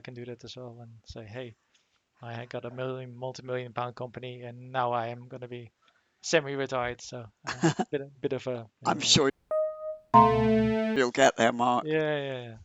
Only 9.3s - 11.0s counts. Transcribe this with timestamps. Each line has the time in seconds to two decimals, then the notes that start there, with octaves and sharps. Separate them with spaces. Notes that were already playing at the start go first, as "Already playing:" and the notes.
9.51 D#5
10.14 C#2 B2 A3 F5 A#5 C6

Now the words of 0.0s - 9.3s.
can do that as well and say hey I got a million multi-million pound company and now I am going to be semi-retired so uh, a bit, bit of a I'm know, sure